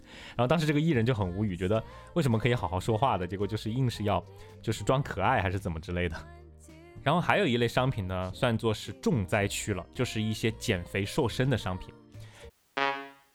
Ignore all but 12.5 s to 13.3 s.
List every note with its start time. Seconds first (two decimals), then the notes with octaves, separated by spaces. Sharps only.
12.77 C#3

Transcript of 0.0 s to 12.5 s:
然后当时这个艺人就很无语，觉得为什么可以好好说话的，结果就是硬是要就是装可爱还是怎么之类的。然后还有一类商品呢，算作是重灾区了，就是一些减肥瘦身的商品。